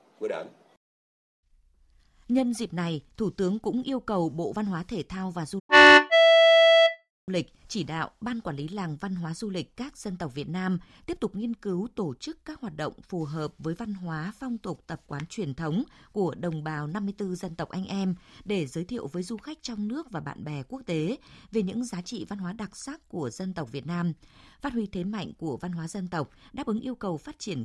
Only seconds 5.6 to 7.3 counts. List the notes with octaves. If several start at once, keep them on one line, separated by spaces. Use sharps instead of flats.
D4 F#4 D5
E5